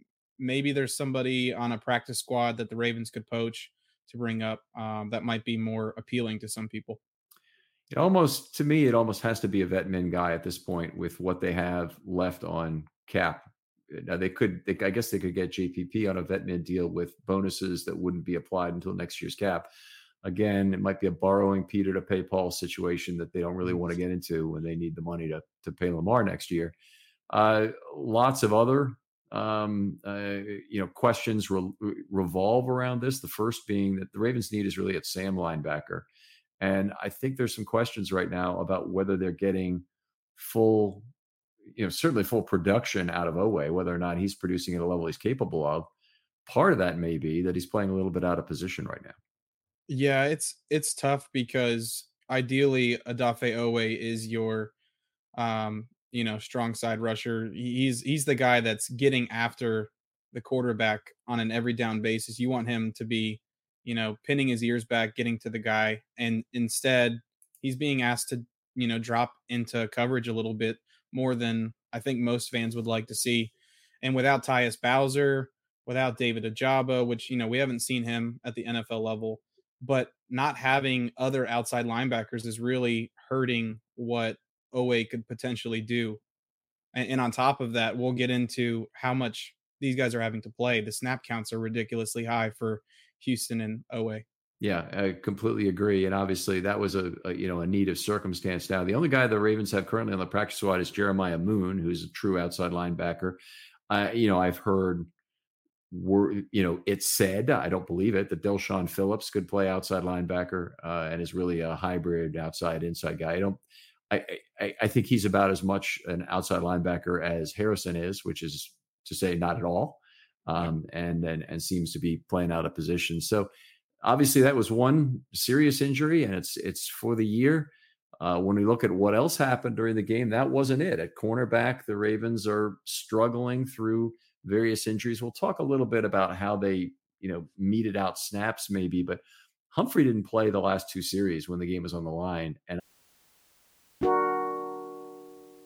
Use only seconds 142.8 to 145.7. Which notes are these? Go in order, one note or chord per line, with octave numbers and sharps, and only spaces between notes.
D4 F#4 A#4